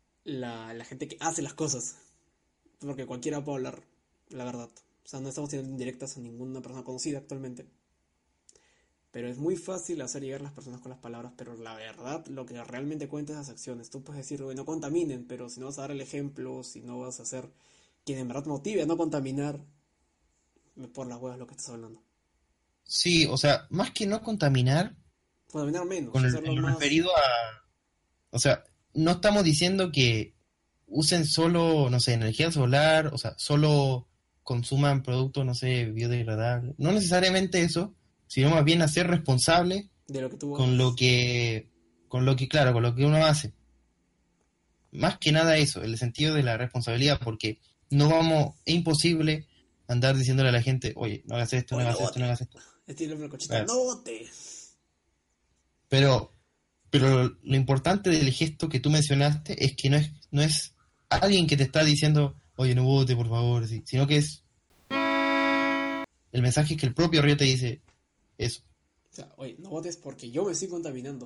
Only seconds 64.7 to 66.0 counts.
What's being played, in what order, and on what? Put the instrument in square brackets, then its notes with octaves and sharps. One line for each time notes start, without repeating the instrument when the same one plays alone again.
[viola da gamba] C#4 E4